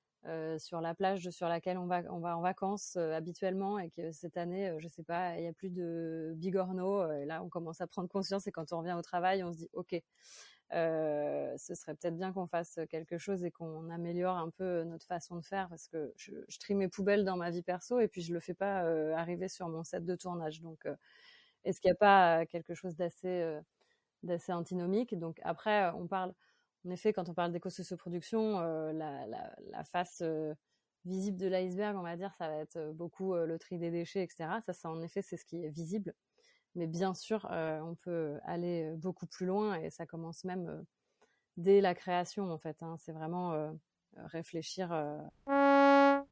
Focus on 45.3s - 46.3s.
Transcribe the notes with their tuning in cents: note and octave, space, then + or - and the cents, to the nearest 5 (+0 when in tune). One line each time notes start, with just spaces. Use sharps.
C#4 +10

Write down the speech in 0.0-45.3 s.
sur la plage sur laquelle on va, on va en vacances habituellement et que cette année, je sais pas, il y a plus de bigorneaux. et là, on commence à prendre conscience et quand on revient au travail, on se dit, ok, euh, ce serait peut-être bien qu'on fasse quelque chose et qu'on améliore un peu notre façon de faire parce que je, je, trie mes poubelles dans ma vie perso et puis je le fais pas euh, arriver sur mon set de tournage. Donc, euh, est-ce qu'il n'y a pas quelque chose d'assez d'assez antinomique? Donc après, on parle, en effet, quand on parle d'éco-socioproduction, la, la, face visible de l'iceberg, on va dire, ça va être beaucoup le tri des déchets, etc. Ça, en effet, c'est ce qui est visible. Mais bien sûr, euh, on peut aller beaucoup plus loin et ça commence même euh, dès la création en fait. Hein. C'est vraiment euh, réfléchir,